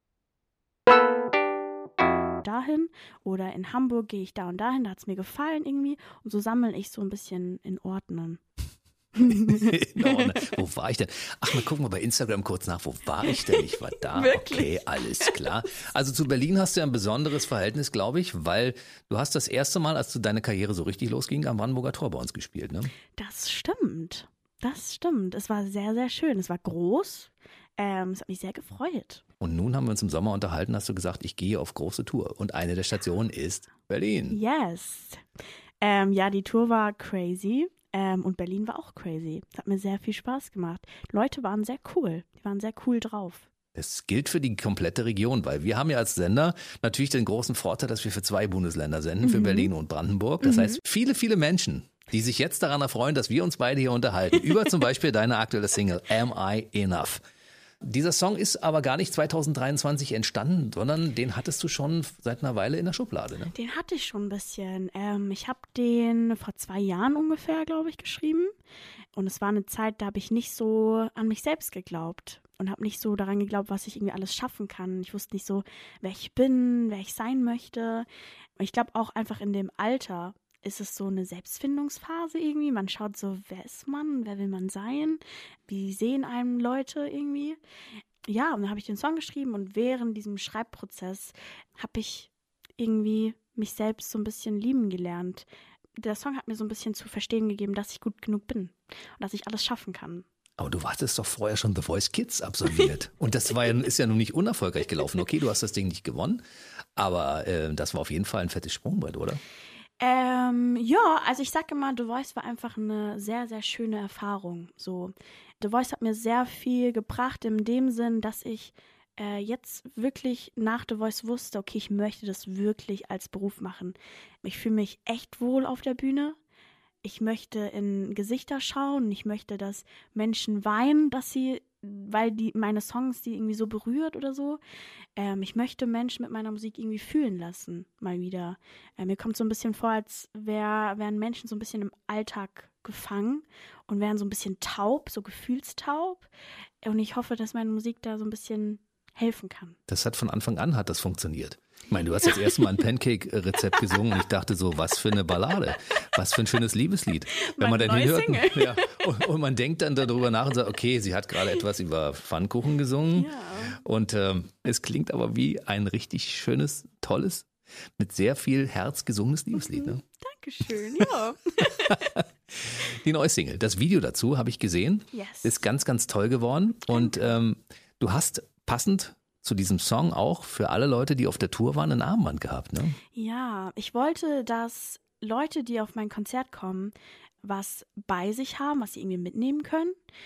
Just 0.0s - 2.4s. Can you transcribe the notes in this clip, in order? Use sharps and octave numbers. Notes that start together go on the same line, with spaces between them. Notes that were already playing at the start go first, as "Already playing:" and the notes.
A#3 B3 A4 B4 E6
D4 G4
F2 E4 F#4